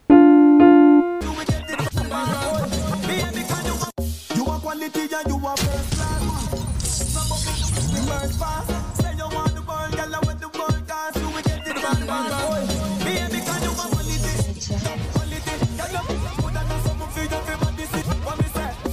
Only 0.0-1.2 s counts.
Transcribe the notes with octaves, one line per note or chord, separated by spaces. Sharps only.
D4 F4
F4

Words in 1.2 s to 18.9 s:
You will get it. Baby, can you want? You want quality and you want first class. Grab up me, me burst fast. Say you want the world, girl, I want the world dance. You will get it. Baby, can you want quality? Quality, girl, you put that on some of you, everybody see what me say.